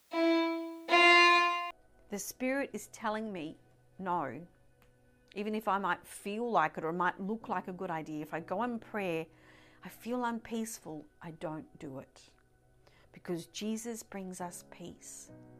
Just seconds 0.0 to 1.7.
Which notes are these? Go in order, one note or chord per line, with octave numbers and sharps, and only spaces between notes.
E4
F4